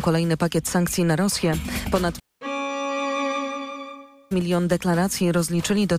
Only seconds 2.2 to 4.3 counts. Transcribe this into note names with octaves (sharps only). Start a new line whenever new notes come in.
C#4 D6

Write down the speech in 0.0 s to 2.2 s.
kolejny pakiet sankcji na Rosję. Ponad